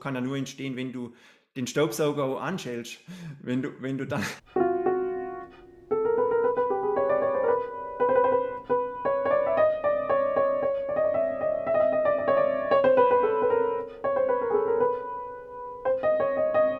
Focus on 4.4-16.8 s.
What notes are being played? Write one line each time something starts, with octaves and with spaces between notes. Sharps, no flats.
F#4
F4
F#4
A4
A#4
B4
A#4
B4
B4
G4
G#4
C#5
D5
C#5
C5
A#4
B4
B4
C5
B4
C5
B4
B4
C#5
C#5
D5
E5
D#5
D5
C#5
C#5
C#5
D5
D#5
D5
E5
D#5
E5
D#5
E5
D#5
D5
D5
C#5
D5
C#5
C5
B4
B4
A4
B4
A#4
C#5
C5
B4
A#4
G#4
A4
A#4
B4
C5
D#5
C#5
D#5
D#5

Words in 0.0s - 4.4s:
kann ja nur entstehen, wenn du den Staubsauger auch anschältst. Wenn du, wenn du dann